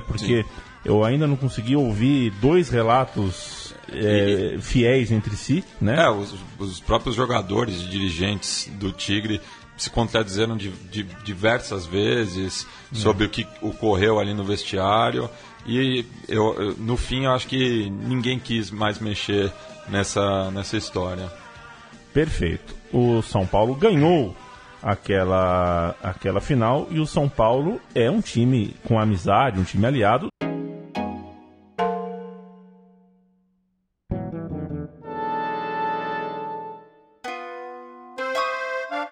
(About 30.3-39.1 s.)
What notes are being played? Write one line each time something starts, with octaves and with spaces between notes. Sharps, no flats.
E3 F#3 G#3 C#4 D#4 G#4
F2 G#3 B3 D#4 F#4 G#5
F#3 A4 A#4 F5 A5 C6
G#2 B2 E3 F#3
E3 G3
F2 D3 D#3
E2 D3
B1 E2 G#3 D4 A4 A5
B3 F4
C4 C5
E5 C#6 D#6
D4 F5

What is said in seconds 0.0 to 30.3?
Porque eu ainda não consegui ouvir dois relatos é, fiéis entre si, né? É, os, os próprios jogadores e dirigentes do Tigre se contradizeram de, de diversas vezes sobre o que ocorreu ali no vestiário e eu, eu- no fim eu acho que ninguém quis mais mexer nessa, nessa história. Perfeito. O São Paulo ganhou aquela, aquela final e o São Paulo é um time com amizade, um time aliado